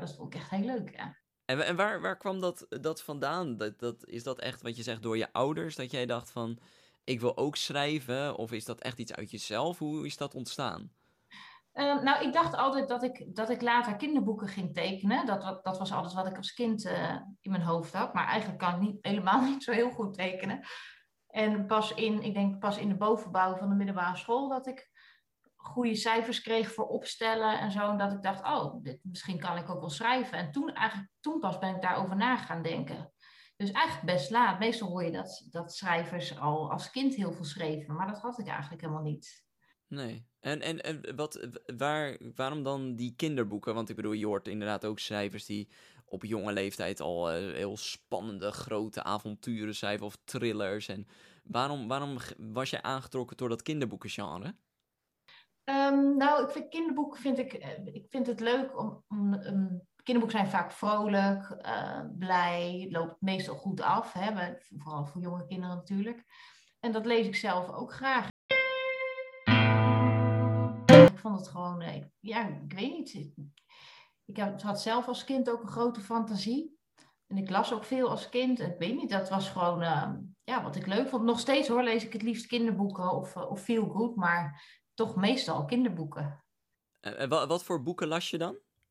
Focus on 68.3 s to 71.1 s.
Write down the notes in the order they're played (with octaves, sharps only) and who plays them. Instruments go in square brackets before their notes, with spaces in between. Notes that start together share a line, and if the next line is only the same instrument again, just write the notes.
[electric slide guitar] C5
A2 B3
[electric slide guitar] E3 D#4 F4 [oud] C4 D4